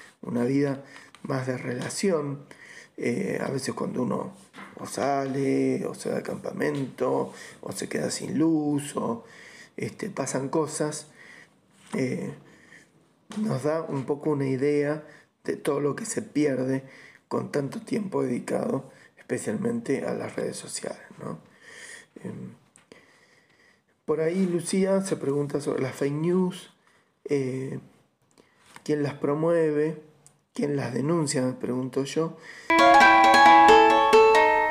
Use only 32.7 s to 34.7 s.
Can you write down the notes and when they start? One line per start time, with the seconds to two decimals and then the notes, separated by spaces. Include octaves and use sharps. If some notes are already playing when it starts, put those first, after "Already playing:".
Already playing: E4
32.79 C#5 F5
32.94 G#5
33.00 E4 G5
33.24 C#5
33.34 G#5
33.46 E4
33.68 A4
33.90 C#5
34.13 A4
34.35 D#4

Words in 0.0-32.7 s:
Una vida más de relación. Eh, a veces cuando uno o sale, o se va al campamento, o se queda sin luz, o este, pasan cosas. Eh, nos da un poco una idea de todo lo que se pierde con tanto tiempo dedicado especialmente a las redes sociales. Em, por ahí Lucía se pregunta sobre las fake news, eh, quién las promueve, quién las denuncia, me pregunto yo,